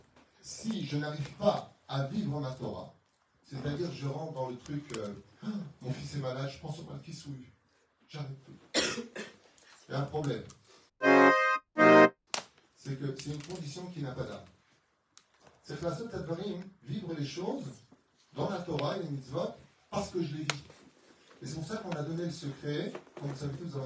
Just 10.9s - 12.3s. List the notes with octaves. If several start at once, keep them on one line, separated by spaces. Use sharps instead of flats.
C#3 F#3 C#4 C5 D#5
C3 F#3 A#3 D#4 C5 D#5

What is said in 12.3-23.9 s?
c'est que c'est une condition qui n'a pas d'âme. C'est que la seule Tadvarim, vivre les choses dans la Torah et les mitzvot, parce que je les vis. Et c'est pour ça qu'on a donné le secret, comme vous savez tous dans la